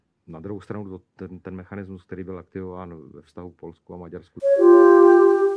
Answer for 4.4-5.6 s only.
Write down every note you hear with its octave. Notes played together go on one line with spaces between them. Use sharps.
C#5
F4 G4